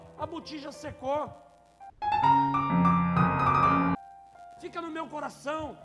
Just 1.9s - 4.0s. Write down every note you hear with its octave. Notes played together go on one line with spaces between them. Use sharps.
G#5
A5
C#3 A#5
D6
F2
D6
F#1 D#6
D#6
D6
D#6
C#3 D6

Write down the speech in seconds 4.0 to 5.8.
Fica no meu coração